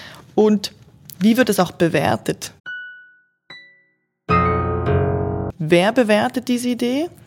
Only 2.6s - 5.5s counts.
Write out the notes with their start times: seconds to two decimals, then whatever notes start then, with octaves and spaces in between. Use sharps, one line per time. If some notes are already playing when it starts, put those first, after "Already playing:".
2.66 F#6
3.50 B6
4.28 B1 F2 D#6 E6 A#6 C7
4.45 C#7
4.86 F#1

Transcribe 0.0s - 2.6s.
Und wie wird es auch bewertet?